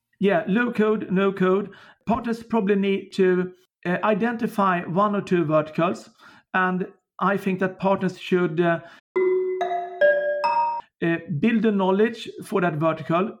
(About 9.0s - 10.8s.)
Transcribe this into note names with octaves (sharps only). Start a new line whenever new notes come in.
F#4
F5
D5
A#5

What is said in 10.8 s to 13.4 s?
uh, build the knowledge for that vertical.